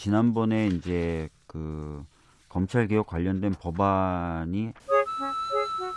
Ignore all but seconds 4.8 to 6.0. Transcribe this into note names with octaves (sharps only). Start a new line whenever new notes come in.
G#4 C#5 D#6
E6
C#4
G#4 C#5
F#4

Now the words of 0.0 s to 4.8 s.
지난번에 이제 그 검찰 개혁 관련된 법안이